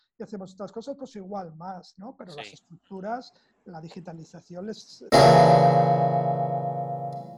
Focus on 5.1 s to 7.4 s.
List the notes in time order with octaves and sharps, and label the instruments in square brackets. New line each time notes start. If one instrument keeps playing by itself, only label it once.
[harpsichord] A#2 C#3 E3 D4 F#4 G4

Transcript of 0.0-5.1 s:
y hacemos estas cosas, pues igual más, ¿no? Pero las estructuras, la digitalización les,